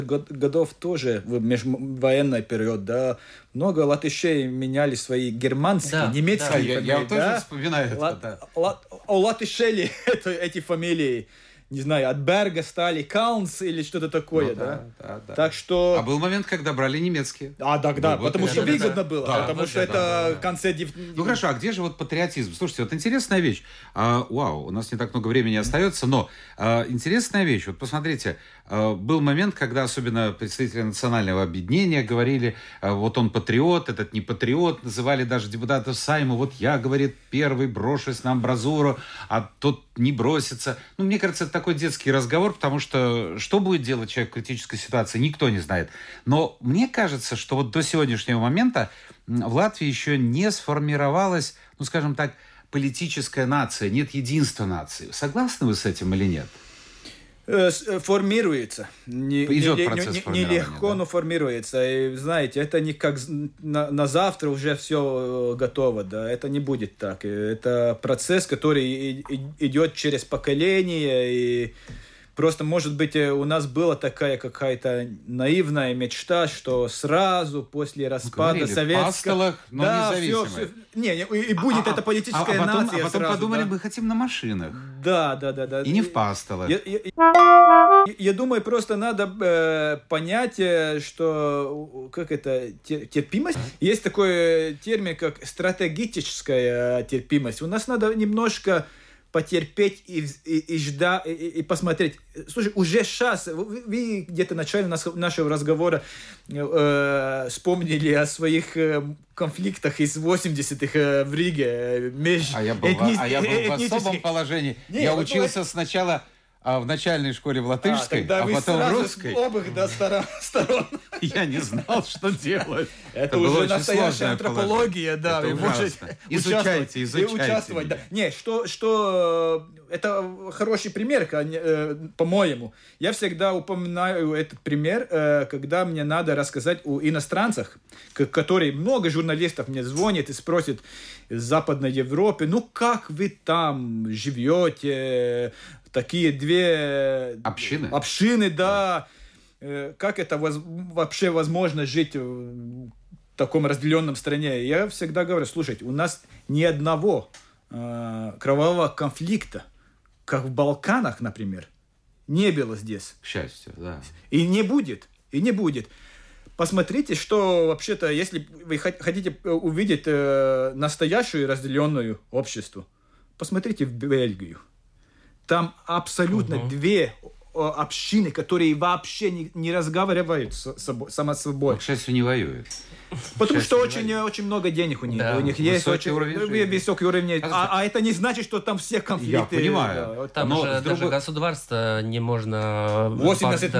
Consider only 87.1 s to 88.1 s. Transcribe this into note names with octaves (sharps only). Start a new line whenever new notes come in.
E4
F4 F5 D6
E4
G4